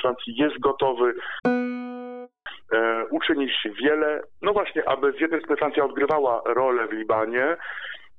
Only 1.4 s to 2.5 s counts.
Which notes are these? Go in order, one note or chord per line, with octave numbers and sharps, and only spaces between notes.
B3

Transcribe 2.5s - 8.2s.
e, uczynić wiele, no właśnie, aby z jednej strony Francja odgrywała rolę w Libanie, E,